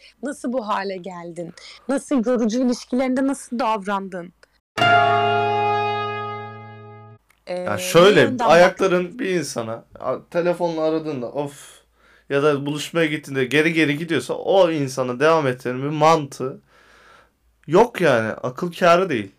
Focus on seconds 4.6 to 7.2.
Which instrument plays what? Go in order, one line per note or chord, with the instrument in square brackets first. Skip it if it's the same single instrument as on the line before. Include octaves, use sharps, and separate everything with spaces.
[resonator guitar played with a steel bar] A2 F5 [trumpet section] G#4